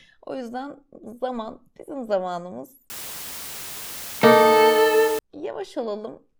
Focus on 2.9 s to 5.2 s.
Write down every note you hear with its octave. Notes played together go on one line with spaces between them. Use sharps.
A#3 D#4 A4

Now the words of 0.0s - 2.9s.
O yüzden zaman bizim zamanımız.